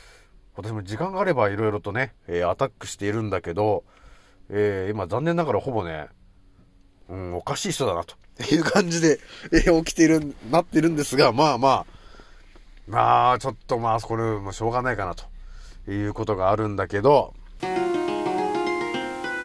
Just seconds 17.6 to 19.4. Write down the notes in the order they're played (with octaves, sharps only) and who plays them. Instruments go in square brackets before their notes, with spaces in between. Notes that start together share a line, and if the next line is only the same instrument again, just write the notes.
[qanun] F#3
F4
D#4
G#3
F#3
G#4
F4
C6
A#4
C4
B4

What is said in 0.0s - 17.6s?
私も時間があれば色々とね、えー、アタックしているんだけど、えー、今残念ながらほぼね、うん、おかしい人だなと。いう感じで、えー、起きている、なってるんですが、まあまあ、まあ、ちょっとまあ、これもしょうがないかなということがあるんだけど、